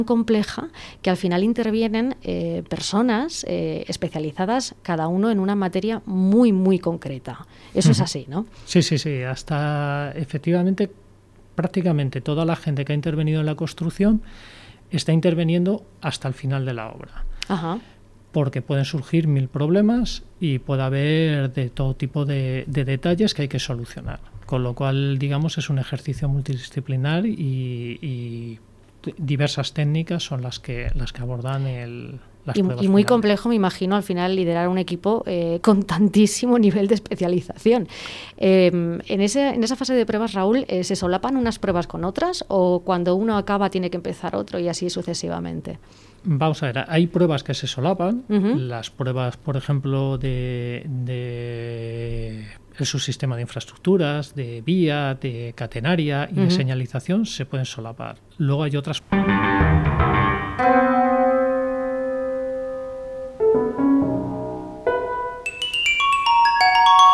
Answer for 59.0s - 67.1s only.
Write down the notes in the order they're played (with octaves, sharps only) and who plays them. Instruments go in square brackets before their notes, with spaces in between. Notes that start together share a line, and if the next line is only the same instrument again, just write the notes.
[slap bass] G3
G2
G2
D#2
C#2
C2
G2
[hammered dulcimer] B3 C4
[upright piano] A4
B3
C#4
B1
B4
[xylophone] E7
F#7
F7
D7
C#6
E7
A#5
G#6
F#5
A#5
C#6
C#6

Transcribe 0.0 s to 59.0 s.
compleja que al final intervienen eh, personas especializadas, cada uno en una materia muy, muy concreta. Eso es así, ¿no? Sí, sí, sí. Hasta efectivamente prácticamente toda la gente que ha intervenido en la construcción está interviniendo hasta el final de la obra. Porque pueden surgir mil problemas y puede haber de todo tipo de, detalles que hay que solucionar. Con lo cual, digamos, es un ejercicio multidisciplinar y, diversas técnicas son las que, las que abordan el, y, muy complejo, me imagino, al final liderar un equipo eh, con tantísimo nivel de especialización. Em, en, ese, en esa fase de pruebas, Raúl, eh, ¿se solapan unas pruebas con otras o cuando uno acaba tiene que empezar otro y así sucesivamente? Vamos a ver, hay pruebas que se solapan. Las pruebas, por ejemplo, de el subsistema de infraestructuras, de vía, de catenaria y de señalización se pueden solapar. Luego hay otras